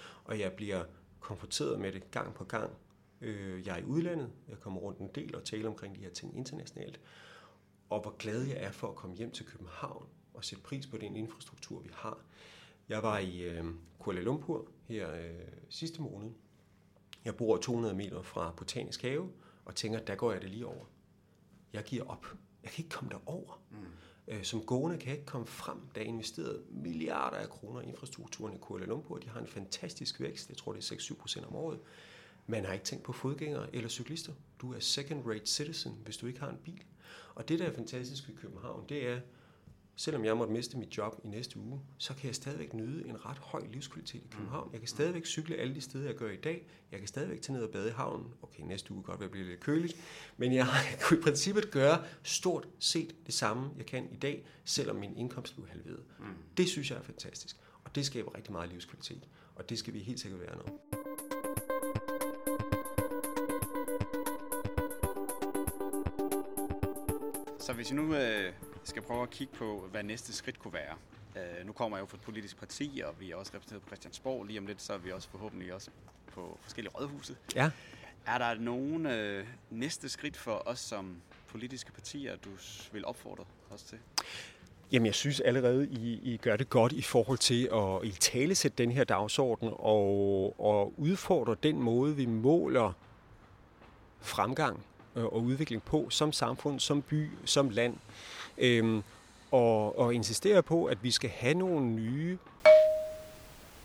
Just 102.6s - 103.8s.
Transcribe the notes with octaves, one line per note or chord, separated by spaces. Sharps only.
D#5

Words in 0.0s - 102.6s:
Og jeg bliver konfronteret med det gang på gang. Øh, jeg er i udlandet, jeg kommer rundt en del og taler omkring de her ting internationalt, og hvor glad jeg er for at komme hjem til København og sætte pris på den infrastruktur, vi har. Jeg var i øh, Kuala Lumpur her øh, sidste måned. Jeg bor 200 meter fra Botanisk Have, og tænker, der går jeg det lige over. Jeg giver op. Jeg kan ikke komme derover. Mm. Øh, som gående kan ikke komme frem. Der er investeret milliarder af kroner i infrastrukturen i Kuala Lumpur. De har en fantastisk vækst. Jeg tror, det er 6-7 procent om året. Man har ikke tænkt på fodgængere eller cyklister. Du er second-rate citizen, hvis du ikke har en bil. Og det, der er fantastisk ved København, det er, selvom jeg måtte miste mit job i næste uge, så kan jeg stadigvæk nyde en ret høj livskvalitet i mm. København. Jeg kan stadigvæk cykle alle de steder, jeg gør i dag. Jeg kan stadigvæk tage ned og bade i havnen. Okay, næste uge godt være blive lidt køligt, men jeg kan i princippet gøre stort set det samme, jeg kan i dag, selvom min indkomst blev halveret. Mm. Det synes jeg er fantastisk, og det skaber rigtig meget livskvalitet, og det skal vi helt sikkert være om. Så hvis I nu øh skal prøve at kigge på, hvad næste skridt kunne være. Øh, nu kommer jeg jo fra et politisk parti, og vi er også repræsenteret på Christiansborg. Lige om lidt, så er vi også forhåbentlig også på forskellige rådhuse. Ja. Er der nogen øh, næste skridt for os som politiske partier, du vil opfordre os til? Jamen, jeg synes allerede, I, I gør det godt i forhold til at i talesætte den her dagsorden og, og udfordre den måde, vi måler fremgang øh, og udvikling på som samfund, som by, som land. Øhm, og, og insistere på, at vi skal have nogle nye